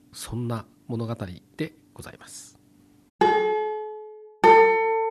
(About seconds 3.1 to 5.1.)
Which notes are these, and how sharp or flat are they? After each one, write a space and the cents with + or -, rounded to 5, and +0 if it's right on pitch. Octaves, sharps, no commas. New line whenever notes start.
A4 -45
A4 +30